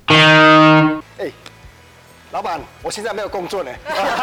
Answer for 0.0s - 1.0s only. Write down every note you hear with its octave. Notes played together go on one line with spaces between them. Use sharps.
D#3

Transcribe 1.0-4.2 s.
哎，老板，我现在没有工作呢，